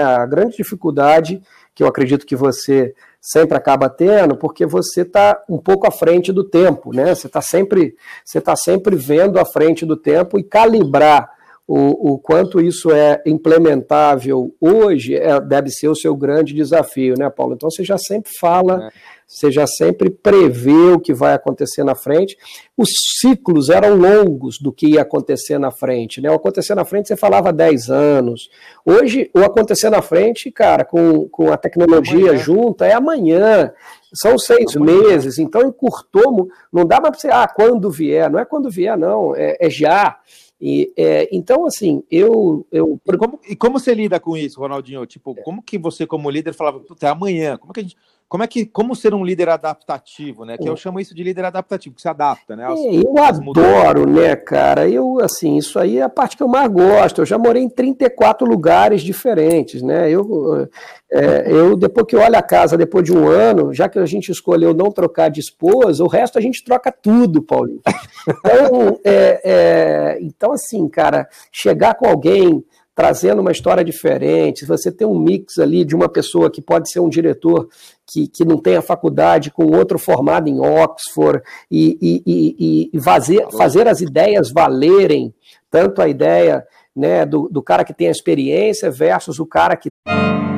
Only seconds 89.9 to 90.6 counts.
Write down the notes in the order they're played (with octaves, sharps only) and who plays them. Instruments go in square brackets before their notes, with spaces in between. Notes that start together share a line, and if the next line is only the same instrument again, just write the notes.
[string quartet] G2 D3 F3 A3 D#5 F5